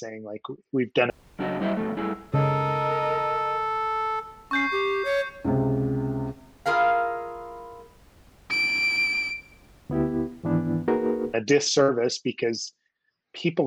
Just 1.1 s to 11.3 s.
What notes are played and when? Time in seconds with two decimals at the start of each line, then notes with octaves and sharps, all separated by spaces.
1.39 F#2 C#3 D4 F#4 D#5
1.60 F#3 G3 E4 C5 D#5 E5
1.77 B2 F3 A3
1.96 G2 A3 E4 G#4
2.34 C#3 A4 A#4 D#5
4.51 C#4 C#6 G6 C7
4.72 G4
5.05 C#5
5.45 C#2 C3
6.66 E4 F4 G#4 A#4 F5
8.51 D7
9.90 D2 B3 E4 G4
10.43 G#2 D#3 E3 B3 D4 E4
10.88 A#3 D#4 F#4 G#4 A#4 B4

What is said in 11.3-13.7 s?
a disservice because people